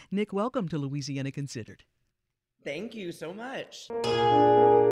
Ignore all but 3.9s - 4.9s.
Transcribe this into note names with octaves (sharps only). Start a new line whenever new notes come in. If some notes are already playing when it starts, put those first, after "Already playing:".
Already playing: A#3
A#2 G#4
D4
A#3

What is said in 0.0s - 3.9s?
Nick, welcome to Louisiana Considered. Thank you so much.